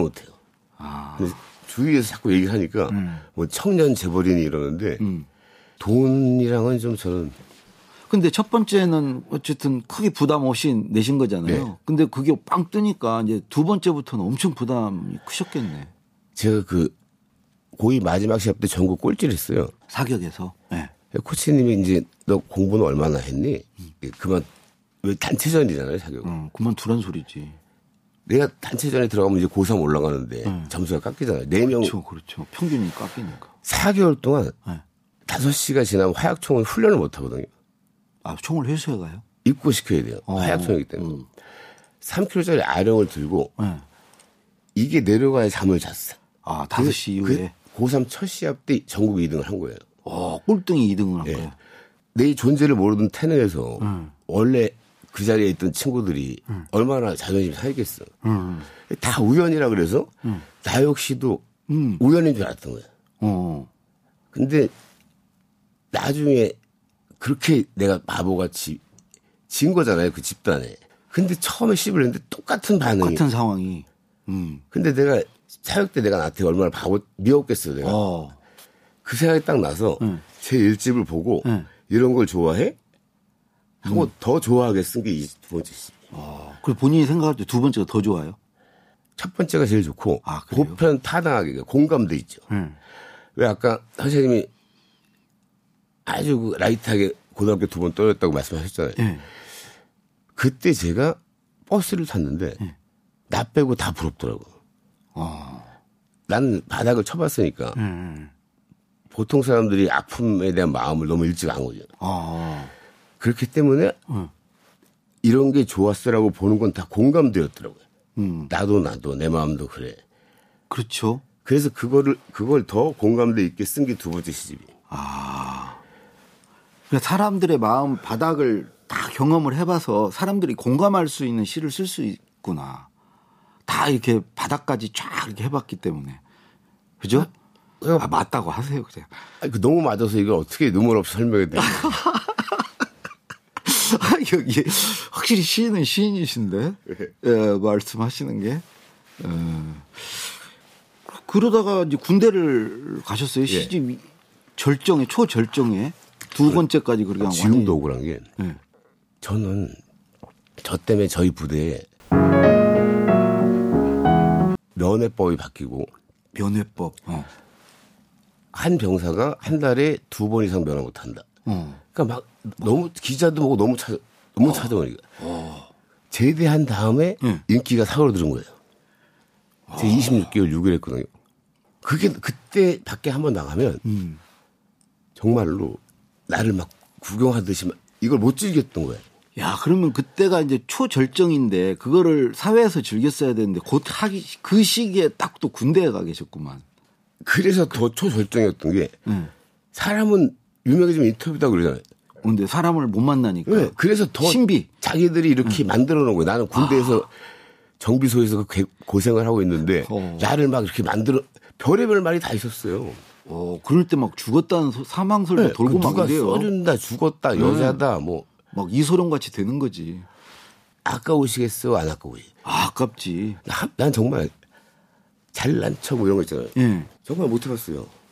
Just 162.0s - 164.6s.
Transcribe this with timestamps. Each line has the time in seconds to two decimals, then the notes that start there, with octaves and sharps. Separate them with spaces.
162.12 F#2 C#3 E3
162.32 C#5
162.43 A#2 G#3 D#5
162.75 A#2 G#3
163.08 A#2 F#3 E5
163.40 A#2 F#3
163.72 C#2 C#3 G#3
164.04 E2 C#3 E3 G#3 F#5
164.40 F#3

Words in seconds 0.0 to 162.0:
못해요. 근데 주위에서 자꾸 얘기를 하니까 뭐 청년 재벌이니 이러는데 돈이랑은 좀 저는 근데 첫 번째는 어쨌든 크게 부담 없이 내신 거잖아요. 네. 근데 그게 빵 뜨니까 이제 두 번째부터는 엄청 부담이 크셨겠네. 제가 그 고2 마지막 시합 때 전국 꼴찌를 했어요. 사격에서. 네. 코치님이 이제 너 공부는 얼마나 했니? 그만 왜 단체전이잖아요 자격은. 음, 그만두란 소리지. 내가 단체전에 들어가면 이제 고3 올라가는데 점수가 깎이잖아요. 네명 그렇죠, 그렇죠. 평균이 깎이니까. 4개월 동안 네. 5시가 지나면 화약총을 훈련을 못 하거든요. 아, 총을 회수해 가요? 입고시켜야 돼요. 어, 화약총이기 때문에. 3kg짜리 아령을 들고 네. 이게 내려가야 잠을 잤어. 아, 5시 이후에. 그 고3 첫 시합 때 전국 2등을 한 거예요. 어, 꼴등이 2등을 한 예. 거예요. 내 존재를 모르던 태능에서 음. 원래 그 자리에 있던 친구들이 얼마나 자존심이 상했겠어. 음. 다 우연이라 그래서 나 역시도 음. 우연인 줄 알았던 거야. 어. 근데 나중에 그렇게 내가 바보같이 진 거잖아요. 그 집단에. 근데 처음에 씹을 했는데 똑같은 반응이. 같은 상황이. 음. 근데 내가 사역 때 내가 나한테 얼마나 바보 미웠겠어요. 내가. 어. 그 생각이 딱 나서 응. 제 일집을 보고 응. 이런 걸 좋아해? 하고 더 좋아하게 쓴 게 이 두 번째 시. 어. 그리고 본인이 생각할 때 두 번째가 더 좋아요? 첫 번째가 제일 좋고 아? 고편 타당하게 공감도 있죠. 응. 왜 아까 선생님이 아주 그 라이트하게 고등학교 두 번 떨어졌다고 말씀하셨잖아요. 예. 그때 제가 버스를 탔는데 나 빼고 다 부럽더라고. 어. 나는 바닥을 쳐봤으니까 음. 보통 사람들이 아픔에 대한 마음을 너무 일찍 안 거죠. 어. 그렇기 때문에 응. 이런 게 좋았어라고 보는 건 다 공감되었더라고요. 음. 나도 나도 내 마음도 그래. 그렇죠. 그래서 그거를 그걸 더 공감대 있게 쓴 게 두 번째 시집이. 그러니까 사람들의 마음 바닥을 다 경험을 해봐서 사람들이 공감할 수 있는 시를 쓸 수 있구나. 다 이렇게 바닥까지 쫙 이렇게 해봤기 때문에. 그죠? 그냥- 아, 맞다고 하세요, 그냥. 아니, 그 너무 맞아서 이걸 어떻게 눈물 없이 설명해야 돼? 여기 확실히 시인은 시인이신데 예, 말씀하시는 게 어, 그러다가 이제 군대를 가셨어요? 시집 절정에 초절정에? 두 번째까지 그렇게 한 지금도 억울한 게 예. 저는 저 때문에 저희 부대에